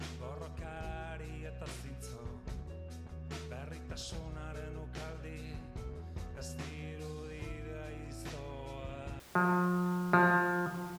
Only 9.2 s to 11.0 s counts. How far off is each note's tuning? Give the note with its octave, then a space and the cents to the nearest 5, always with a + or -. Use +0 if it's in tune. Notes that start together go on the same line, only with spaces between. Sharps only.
F3 +35
F3 +15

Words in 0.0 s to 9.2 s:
Borrokari eta zintzo. Berritasunaren ukaldi Ez dirudi da iztoa